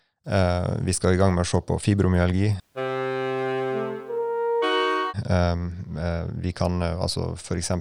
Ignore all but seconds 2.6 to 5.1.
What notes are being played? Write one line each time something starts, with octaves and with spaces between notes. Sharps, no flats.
C3
A3
A#4
D#4 F#4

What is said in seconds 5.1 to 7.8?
Um, uh, vi kan uh, altså F.eks.